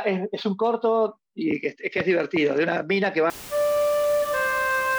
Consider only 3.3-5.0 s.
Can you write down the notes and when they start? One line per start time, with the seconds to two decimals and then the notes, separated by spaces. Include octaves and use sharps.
3.52 D5
4.24 D5
4.34 C5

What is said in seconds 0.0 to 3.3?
es, un corto y que, que, es divertido, de una mina que va